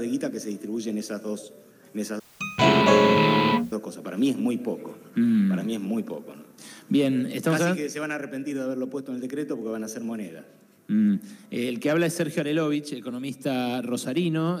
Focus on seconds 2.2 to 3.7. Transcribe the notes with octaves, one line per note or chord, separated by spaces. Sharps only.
D#6
C#2 F#2 C3 A3 E4 F#5 B5
G#2 C#5 G#5
D#2 A#2